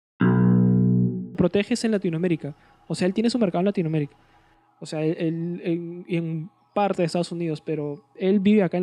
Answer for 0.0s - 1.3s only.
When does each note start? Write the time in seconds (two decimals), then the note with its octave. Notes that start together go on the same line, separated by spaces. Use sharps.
0.21 B1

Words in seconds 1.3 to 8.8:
protege es en Latinoamérica o sea él tiene su mercado en Latinoamérica o sea él, él- en, en parte de Estados Unidos pero él vive acá en